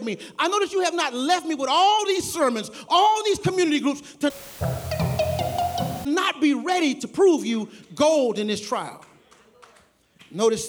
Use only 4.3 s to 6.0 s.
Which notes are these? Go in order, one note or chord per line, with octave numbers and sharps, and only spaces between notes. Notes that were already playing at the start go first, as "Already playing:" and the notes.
Already playing: C#5
F2 C3 E3
D#5
F2 C3 E3 D5
D#5
F2 C3 E3 F5
F5
F2 C3 E3 F#5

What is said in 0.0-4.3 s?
me. I know that you have not left me with all these sermons, all these community groups to